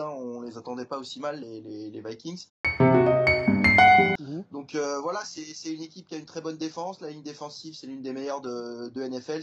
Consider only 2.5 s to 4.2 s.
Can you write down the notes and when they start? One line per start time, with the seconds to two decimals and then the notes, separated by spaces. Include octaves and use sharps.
2.65 C#7
2.80 C3
2.94 F#4
3.06 D#5
3.27 C#7
3.48 G2
3.64 C7
3.78 F#5
3.98 G3